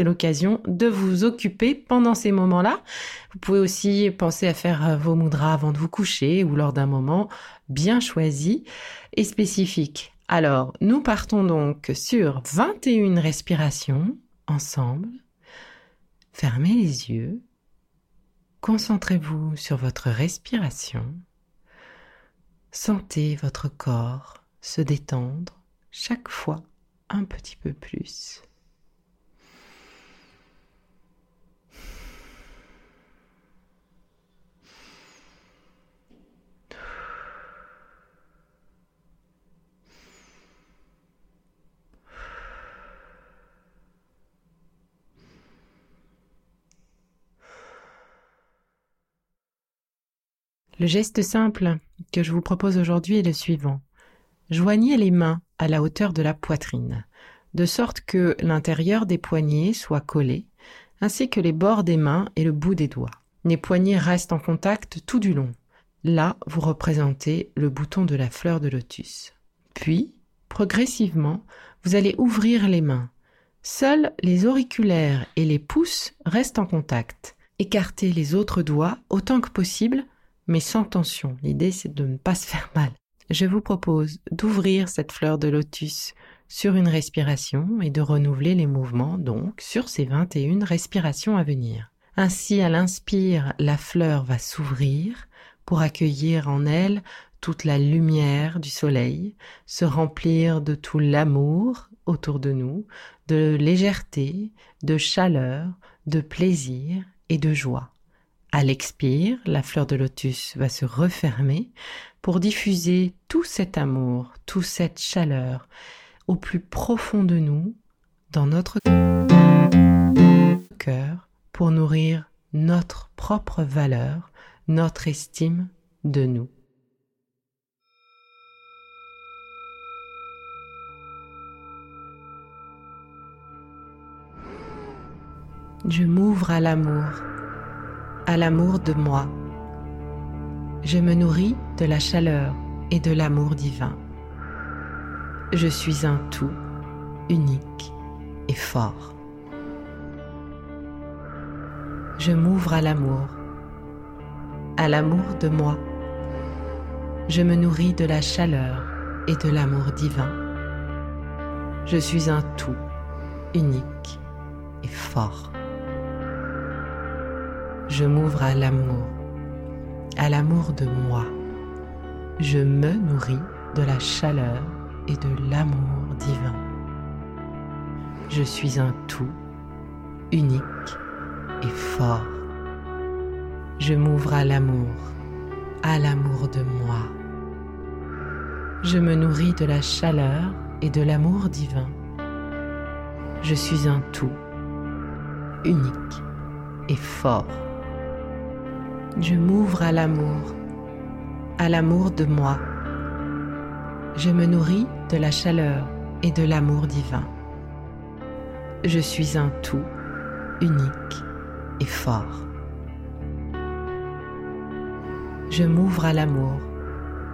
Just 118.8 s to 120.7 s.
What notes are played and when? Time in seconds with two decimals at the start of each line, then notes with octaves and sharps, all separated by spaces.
118.85 F2 C4
119.29 D3 F3
119.72 F2
120.16 D3 F3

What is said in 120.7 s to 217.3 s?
cœur, pour nourrir notre propre valeur, notre estime de nous. Je m'ouvre à l'amour, à l'amour de moi je me nourris de la chaleur et de l'amour divin. Je suis un tout unique et fort. Je m'ouvre à l'amour, à l'amour de moi. je me nourris de la chaleur et de l'amour divin. Je suis un tout unique et fort. Je m'ouvre à l'amour, à l'amour de moi. Je me nourris de la chaleur et de l'amour divin. Je suis un tout unique et fort. Je m'ouvre à l'amour, à l'amour de moi. Je me nourris de la chaleur et de l'amour divin. Je suis un tout unique et fort. Je m'ouvre à l'amour, à l'amour de moi. Je me nourris de la chaleur et de l'amour divin. Je suis un tout unique et fort. Je m'ouvre à l'amour,